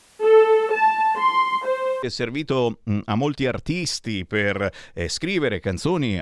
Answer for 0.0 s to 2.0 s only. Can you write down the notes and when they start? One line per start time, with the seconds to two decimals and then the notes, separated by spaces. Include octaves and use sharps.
0.24 A4
0.74 A5
1.16 C6
1.65 C5